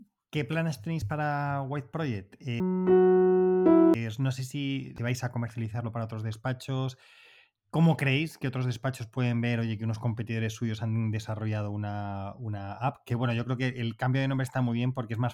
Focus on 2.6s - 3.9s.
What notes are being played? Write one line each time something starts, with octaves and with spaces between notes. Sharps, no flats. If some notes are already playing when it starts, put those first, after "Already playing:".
Already playing: F#3
F#4
E4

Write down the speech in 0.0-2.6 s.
¿Qué planes tenéis para White Project?